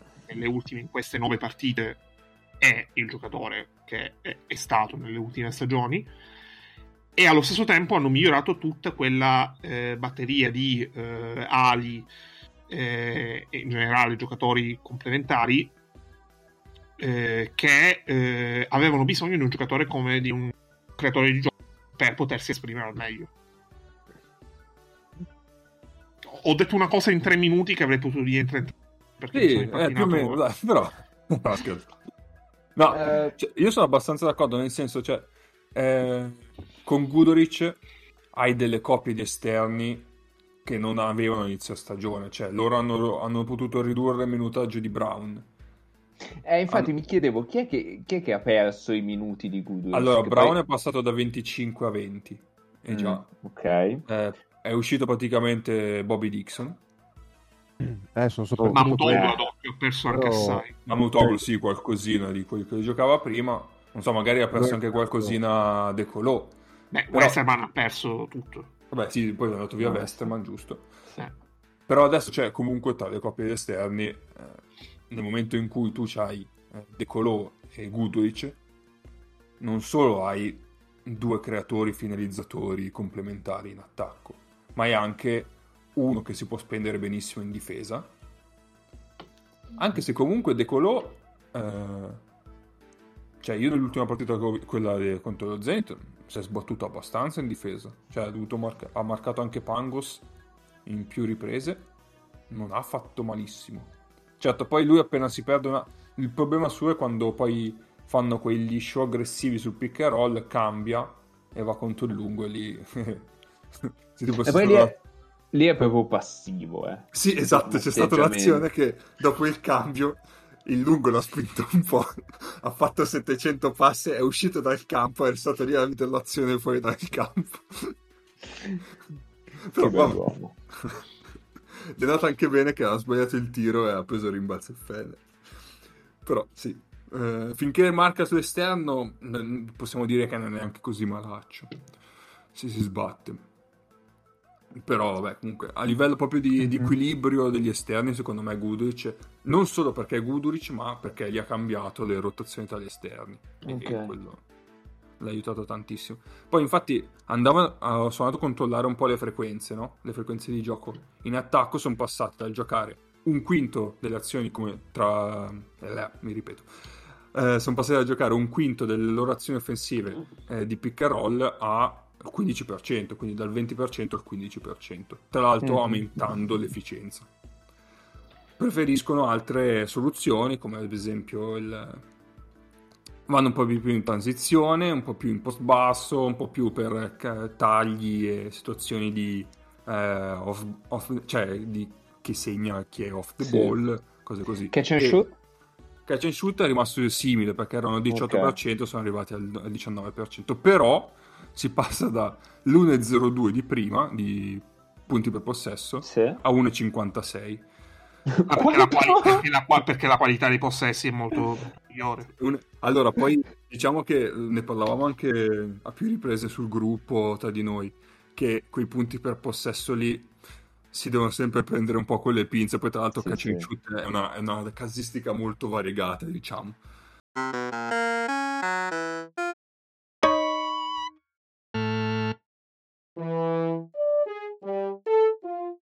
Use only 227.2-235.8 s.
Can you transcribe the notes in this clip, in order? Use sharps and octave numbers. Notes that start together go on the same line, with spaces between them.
C3
B2
A#2
A#3
C#4
F#3
E3
F4
D#4 C#5 D#5 B5 C#6
A2 A3 F6
E3
D5
G#4
G3
A4
F4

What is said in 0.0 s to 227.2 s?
nelle ultime, in queste nove partite è il giocatore che è, è stato nelle ultime stagioni e allo stesso tempo hanno migliorato tutta quella eh, batteria di eh, ali eh, e in generale giocatori complementari eh, che eh, avevano bisogno di un giocatore come di un creatore di gioco per potersi esprimere al meglio. ho detto una cosa in tre minuti che avrei potuto dire in 30 perché sì, eh, più o meno, dai, però no, scherzo. No, eh... cioè, io sono abbastanza d'accordo, nel senso, cioè, eh, con Gudoric hai delle coppie di esterni che non avevano inizio stagione, cioè loro hanno, hanno potuto ridurre il minutaggio di Brown. Eh, infatti All... mi chiedevo chi è, che, chi è, che, ha perso i minuti di Gudoric? Allora, Brown poi... è passato da 25 a 20. E mm, già. Ok. Eh, è uscito praticamente Bobby Dixon. Eh, sono sopra Mamutoglu ad occhio, ha perso anche assai. Mamutoglu sì, qualcosina di quello che giocava prima. Non so, magari ha perso anche qualcosina De Colò. Beh, Però... Westerman ha perso tutto. Vabbè, sì, poi è andato via Westerman, giusto. Sì. Però adesso c'è comunque tra le coppie esterni, eh, nel momento in cui tu hai eh, De Colò e Guduric, non solo hai due creatori finalizzatori complementari in attacco, ma hai anche uno che si può spendere benissimo in difesa. Anche se comunque De Colò, eh, cioè io nell'ultima partita, quella contro lo Zenit, si è sbattuto abbastanza in difesa. Cioè marca- ha marcato anche Pangos in più riprese. Non ha fatto malissimo. Certo, poi lui appena si perde una... Il problema suo è quando poi fanno quegli show aggressivi sul pick and roll, cambia e va contro il lungo e lì... e poi lì è, lì è, proprio passivo, eh. Sì, esatto, c'è stata un'azione che dopo il cambio il lungo l'ha spinto un po', ha fatto 700 passi, è uscito dal campo, è stato lì a vedere l'azione fuori dal campo. Però vabbè. È andato anche bene che ha sbagliato il tiro e ha preso il rimbalzo Fede. Però sì, eh, finché marca sull'esterno possiamo dire che non è neanche così malaccio. Se si sbatte. Però, vabbè, comunque, a livello proprio di, di mhm. equilibrio degli esterni, secondo me Guduric, non solo perché è Guduric, ma perché gli ha cambiato le rotazioni tra gli esterni. Okay. E quello l'ha aiutato tantissimo. Poi, infatti, andava, sono andato a controllare un po' le frequenze, no? Le frequenze di gioco. In attacco sono passate dal giocare un quinto delle azioni come tra... Eh, mi ripeto. Eh, sono passati a giocare un quinto delle loro azioni offensive eh, di pick and roll a al 15%, quindi dal 20% al 15%, tra l'altro mm-hmm. aumentando l'efficienza. Preferiscono altre soluzioni, come ad esempio il... vanno un po' più in transizione, un po' più in post basso, un po' più per eh, tagli e situazioni di, eh, off, off, cioè di chi segna chi è off the sì. ball, cose così. Catch and shoot? Catch and shoot è rimasto simile perché erano al 18%, okay. sono arrivati al 19%, però si passa da l'1,02 di prima, di punti per possesso, sì. a 1,56. Ah, perché, la quali- perché, la, perché, la qualità dei possessi è molto migliore. Allora, poi diciamo che ne parlavamo anche a più riprese sul gruppo tra di noi, che quei punti per possesso lì si devono sempre prendere un po' con le pinze, poi tra l'altro sì, sì. è una, è una casistica molto variegata, diciamo.